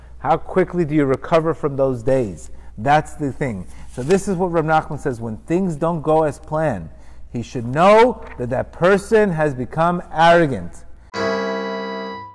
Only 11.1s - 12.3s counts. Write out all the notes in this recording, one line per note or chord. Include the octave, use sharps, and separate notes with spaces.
C2 C#3 E4 B5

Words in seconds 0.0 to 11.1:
How quickly do you recover from those days? That's the thing. So this is what Rab Nachman says: when things don't go as planned, he should know that that person has become arrogant,